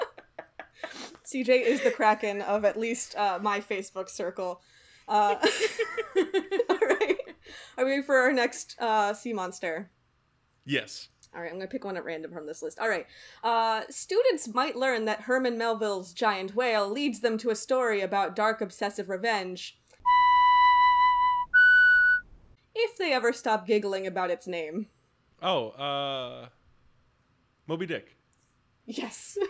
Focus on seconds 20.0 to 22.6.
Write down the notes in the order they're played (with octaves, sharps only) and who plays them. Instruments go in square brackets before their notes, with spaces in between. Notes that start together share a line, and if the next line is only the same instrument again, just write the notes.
[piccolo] B5
F#6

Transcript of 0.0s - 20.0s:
CJ is the Kraken of at least uh, my Facebook circle. Uh, all right. Are we ready for our next uh, sea monster? Yes. All right, I'm going to pick one at random from this list. All right. Uh, students might learn that Herman Melville's giant whale leads them to a story about dark obsessive revenge